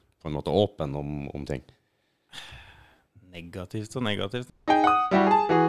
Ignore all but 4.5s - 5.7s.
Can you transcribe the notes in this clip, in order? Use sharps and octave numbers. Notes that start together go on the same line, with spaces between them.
D#4 G#4 G5
F#5 D#6
G3 E4 F#4 G4
G#4 A5
E3 F#4 G#4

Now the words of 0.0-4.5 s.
på en måte åpen om, om ting? Negativt og negativt.